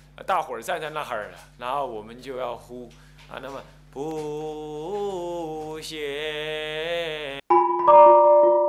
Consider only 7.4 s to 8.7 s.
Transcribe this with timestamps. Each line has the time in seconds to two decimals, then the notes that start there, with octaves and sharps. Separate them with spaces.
7.50 F4 G#5 B5
7.69 F4
7.79 B5
7.88 D5 A#5 D6
8.06 F4
8.25 D5
8.43 F4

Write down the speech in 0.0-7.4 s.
大伙儿站在那儿了，然后我们就要呼啊，那么普贤